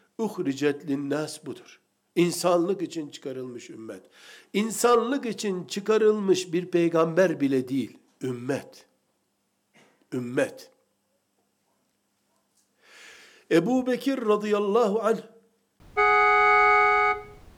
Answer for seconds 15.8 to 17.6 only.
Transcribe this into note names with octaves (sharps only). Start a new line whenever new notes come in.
G#4 F#5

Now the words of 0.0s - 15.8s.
uhricet linnas budur. İnsanlık için çıkarılmış ümmet. İnsanlık için çıkarılmış bir peygamber bile değil, ümmet. Ümmet. Ebu Bekir radıyallahu anh